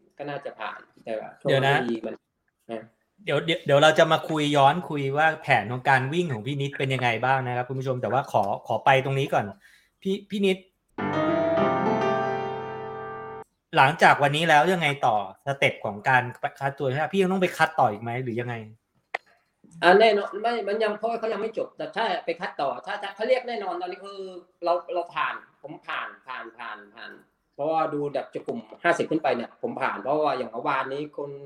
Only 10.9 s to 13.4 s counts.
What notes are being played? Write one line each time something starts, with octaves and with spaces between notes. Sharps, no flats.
G2 D3 G3 D4
D#3 D#4
E3 E4
C3 F3 G3 G#3 G4
A3 A4
G4